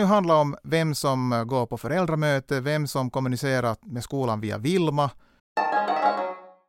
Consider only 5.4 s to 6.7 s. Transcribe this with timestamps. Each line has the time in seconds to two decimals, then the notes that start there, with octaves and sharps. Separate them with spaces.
5.57 D#3 A5
5.72 G#3 C#4 G#5
5.88 D#3 F#5
5.96 E5
6.02 G#3 C#4 F#5
6.17 F#3